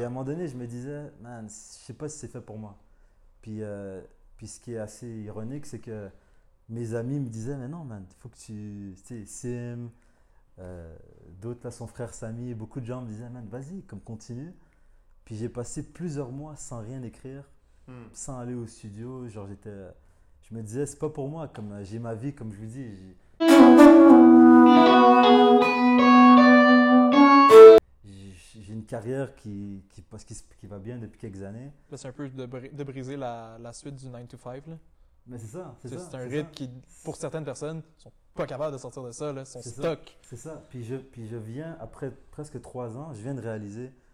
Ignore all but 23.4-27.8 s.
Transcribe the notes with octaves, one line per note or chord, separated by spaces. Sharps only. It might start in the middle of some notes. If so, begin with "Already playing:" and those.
Already playing: E4
C#4
B3
D4
C#4
B3
D4
E4
F#4
G#4
B3 B4
C#5
D5
C#4 C#5
E4 A4